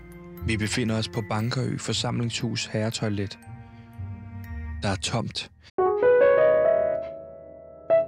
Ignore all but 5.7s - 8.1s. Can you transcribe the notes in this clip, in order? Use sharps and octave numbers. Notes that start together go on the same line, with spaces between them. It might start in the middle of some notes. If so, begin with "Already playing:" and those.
F#4
G#4
B4
C#5
D#5
E5
E5